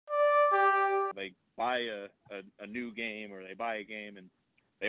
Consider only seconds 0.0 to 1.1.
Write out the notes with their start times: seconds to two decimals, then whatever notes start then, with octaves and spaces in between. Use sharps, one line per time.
0.10 D5
0.52 G4